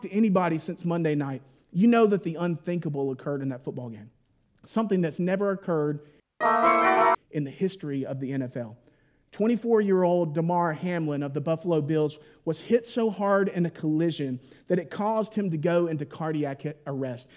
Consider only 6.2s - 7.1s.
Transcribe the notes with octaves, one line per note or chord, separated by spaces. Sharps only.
A3 A#3 D#5
E4 C5 C#6
F#4 D5 G5
A3 A#3